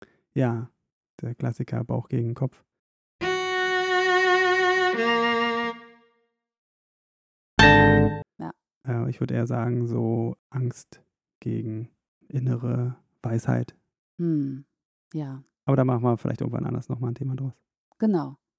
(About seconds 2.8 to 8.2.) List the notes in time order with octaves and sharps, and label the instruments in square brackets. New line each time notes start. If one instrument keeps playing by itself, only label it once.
[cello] F#4
A#3
[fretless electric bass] G#1 D3 [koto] A5 [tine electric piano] G6 A#6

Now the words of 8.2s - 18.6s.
Ja. Äh, ich würde eher sagen, so Angst gegen innere Weisheit. Mhm. Ja. Aber da machen wir vielleicht irgendwann anders nochmal ein Thema draus. Genau.